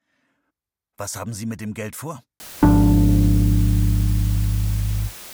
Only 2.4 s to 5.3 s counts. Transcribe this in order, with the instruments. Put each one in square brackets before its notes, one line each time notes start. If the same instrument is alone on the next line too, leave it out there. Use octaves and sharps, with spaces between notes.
[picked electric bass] G#1 G#2 F3 D4